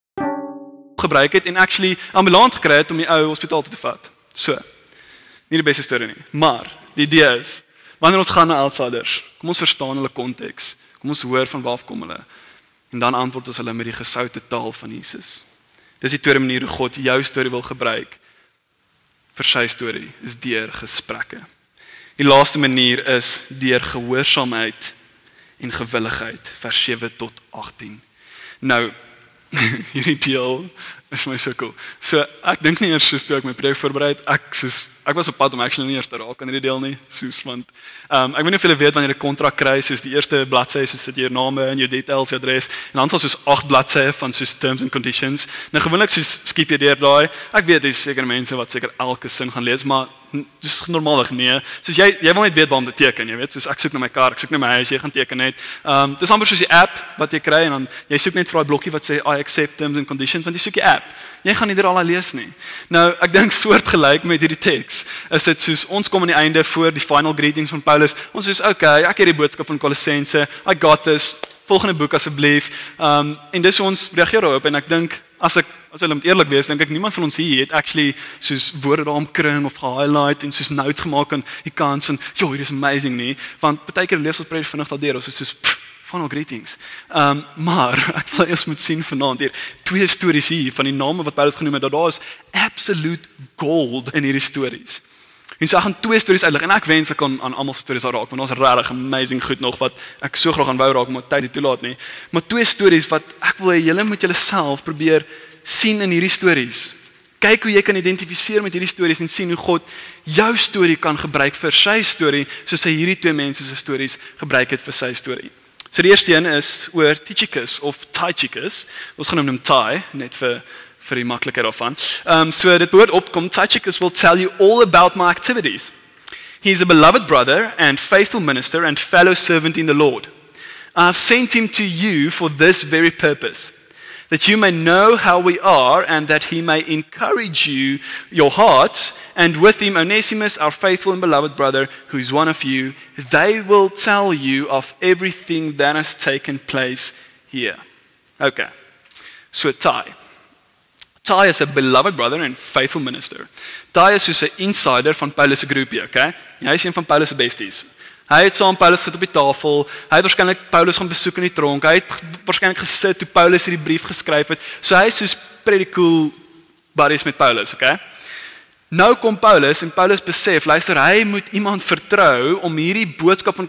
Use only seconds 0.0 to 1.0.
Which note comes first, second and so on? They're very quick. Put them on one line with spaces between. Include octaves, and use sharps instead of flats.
G4 D4 C#4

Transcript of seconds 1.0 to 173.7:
gebruik het en actually ambulans gekry het om die ou hospitaal toe te vat. So. Nie die beste storie nie, maar die idee is wanneer ons gaan na outsiders, kom ons verstaan hulle konteks. Kom ons hoor van waar kom hulle. En dan antwoord ons hulle met die gesoute taal van Jesus. Dis die tweede manier hoe God jou storie wil gebruik vir sy storie, is deur gesprekke. Die laaste manier is deur gehoorsaamheid en gewilligheid, vers 7 tot 18. Nou hierdie deel is my so cool. So ek dink nie eers soos toe ek my preek voorberei het, ek soos ek was op pad om actually nie eers te raak aan hierdie deel nie, soos want ehm um, ek weet nie of julle weet wanneer 'n kontrak kry, soos die eerste bladsy is sit jou name en jou details, jou adres en dan soos 8 bladsye van soos terms and conditions. Nou gewoonlik soos skiep jy deur daai. Ek weet daar's seker mense wat seker elke sin gaan lees, maar dis normaalweg nee. Soos jy jy wil net weet waar om te teken, jy weet, soos ek soek na my kar, ek soek na my huis, jy gaan teken net. Ehm um, dis amper soos die app wat jy kry en dan jy soek net vir daai blokkie wat sê I accept terms and conditions, want jy soek die app. Jy gaan nie dit al lees nie. Nou, ek dink soortgelyk met hierdie teks. Is dit soos ons kom aan die einde voor die final greetings van Paulus. Ons is okay, ek het die boodskap van Kolossense. I got this. Volgende boek asseblief. Um en dis hoe ons reageer daarop en ek dink as ek as hulle moet eerlik wees, dink ek niemand van ons hier het actually soos woorde daarom kring of highlight en soos notes gemaak aan die kants en jo, hier is amazing nie, want baie keer lees ons preek vinnig daardeur, ons is soos pff, final greetings. Ehm um, maar ek wil eers moet sien vanaand hier twee stories hier van die name wat Paulus genoem het dat daar is absolute gold in hierdie stories. En so ek gaan twee stories uitlig en ek wens ek kan aan almal se stories raak want ons regtig amazing goed nog wat ek so graag aan wou raak maar tyd het toelaat nie. Maar twee stories wat ek wil hê julle moet julle self probeer sien in hierdie stories. Kyk hoe jy kan identifiseer met hierdie stories en sien hoe God jou storie kan gebruik vir sy storie soos hy hierdie twee mense se stories gebruik het vir sy storie. So die eerste een is oor Tychicus of Tychicus. Ons gaan hom noem Ty net vir vir die maklikheid daarvan. Um so dit woord opkom Tychicus will tell you all about my activities. He is a beloved brother and faithful minister and fellow servant in the Lord. I've sent him to you for this very purpose that you may know how we are and that he may encourage you your hearts and with him Onesimus our faithful and beloved brother who is one of you they will tell you of everything that has taken place here. Okay. So Ty. Ty is a beloved brother and faithful minister. Ty is soos 'n insider van Paulus se groepie okay? Hy is Paulus besties Hy het saam Paulus gesit op die tafel. Hy het waarskynlik Paulus gaan besoek in die tronk. Hy het waarskynlik gesit toe Paulus hierdie brief geskryf het. So hy is soos pretty cool buddies met Paulus, okay? Nou kom Paulus en Paulus besef, luister, hy moet iemand vertrou om hierdie boodskap van